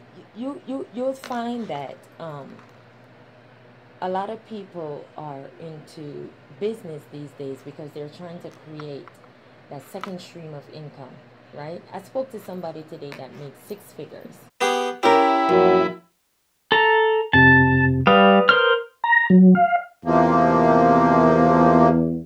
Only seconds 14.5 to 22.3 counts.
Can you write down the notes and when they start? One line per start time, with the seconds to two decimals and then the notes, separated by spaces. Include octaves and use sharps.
14.61 B3 G4 G#4
15.03 C#4 E4 G4 A#4
15.49 A#1 F#2 F#4
16.72 A4 A#5
17.33 F2 C3 A5
18.07 G3 B4 F5 D#6
18.49 A#4 C5 F6
19.04 A#5
19.30 F#3
19.55 F5
20.05 E2 C3 F3 A#3